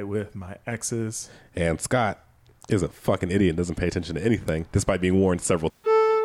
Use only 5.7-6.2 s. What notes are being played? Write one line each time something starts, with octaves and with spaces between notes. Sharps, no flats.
A4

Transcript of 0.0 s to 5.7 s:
with my exes. And Scott is a fucking idiot and doesn't pay attention to anything, despite being warned several